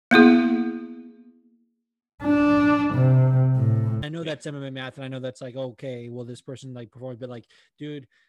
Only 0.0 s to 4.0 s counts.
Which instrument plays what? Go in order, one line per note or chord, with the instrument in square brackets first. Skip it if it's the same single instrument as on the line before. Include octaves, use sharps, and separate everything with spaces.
[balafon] A#3 B3 E4 G#4
[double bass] D4
C3
A2